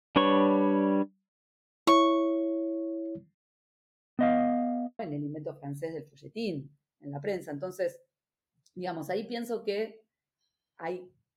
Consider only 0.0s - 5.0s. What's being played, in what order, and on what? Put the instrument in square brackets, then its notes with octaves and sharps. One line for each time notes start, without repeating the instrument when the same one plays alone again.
[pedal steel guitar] G3 D4 B4 C#5 C#6
[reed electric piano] E4 C#5 [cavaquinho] C#6
[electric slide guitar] B3 D#5 F5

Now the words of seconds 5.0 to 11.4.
en el invento francés del folletín, en la prensa. Entonces, digamos, ahí pienso que hay